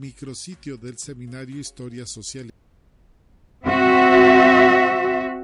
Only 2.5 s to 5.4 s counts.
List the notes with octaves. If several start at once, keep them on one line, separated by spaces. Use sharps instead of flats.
C4 F#4 E5